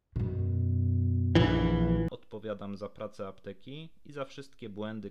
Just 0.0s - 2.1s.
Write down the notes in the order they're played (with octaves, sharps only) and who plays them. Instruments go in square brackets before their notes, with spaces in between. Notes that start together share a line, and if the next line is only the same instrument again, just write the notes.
[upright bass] F#2 B2
[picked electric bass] A#1 E3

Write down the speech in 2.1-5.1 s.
odpowiadam za pracę apteki i za wszystkie błędy,